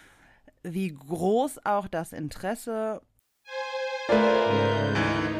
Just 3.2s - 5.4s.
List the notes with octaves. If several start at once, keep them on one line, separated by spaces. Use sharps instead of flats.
C5 G#5
A3 F4 A#4 B4 D5
G#2 C#3 G6
D2 E3 D#4